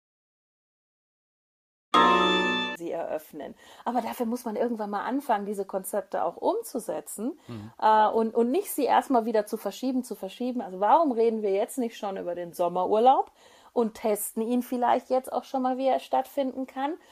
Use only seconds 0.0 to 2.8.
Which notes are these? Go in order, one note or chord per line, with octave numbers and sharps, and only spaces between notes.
B1 F4 D5 A5 A#5 D#6 E6 G#6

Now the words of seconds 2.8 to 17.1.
sie eröffnen. Aber dafür muss man irgendwann mal anfangen, diese Konzepte auch umzusetzen mhm. äh, und, und nicht sie erstmal wieder zu verschieben, zu verschieben. Also warum reden wir jetzt nicht schon über den Sommerurlaub? und testen ihn vielleicht jetzt auch schon mal, wie er stattfinden kann,